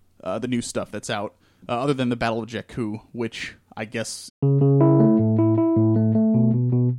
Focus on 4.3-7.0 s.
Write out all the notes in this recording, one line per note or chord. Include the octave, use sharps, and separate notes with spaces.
C#3
C#3
E4
A3
A2
E4
E4
A2
A3
A3
B2
B2
B2